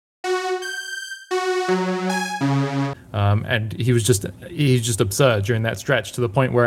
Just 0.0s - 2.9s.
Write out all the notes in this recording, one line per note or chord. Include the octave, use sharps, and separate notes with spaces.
F#4
G6
F#4
F#3
G#5
C#3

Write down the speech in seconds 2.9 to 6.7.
um, and he was just he's just absurd during that stretch to the point where